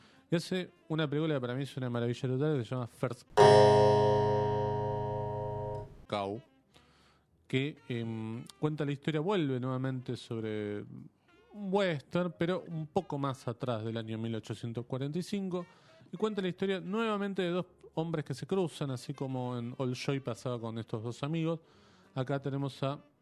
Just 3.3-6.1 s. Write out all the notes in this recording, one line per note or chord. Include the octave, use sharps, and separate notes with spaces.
G#2 C3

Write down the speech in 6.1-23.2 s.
Cow que em, cuenta la historia, vuelve nuevamente sobre western, pero un poco más atrás del año 1845, y cuenta la historia nuevamente de dos hombres que se cruzan, así como en All Joy pasaba con estos dos amigos. Acá tenemos a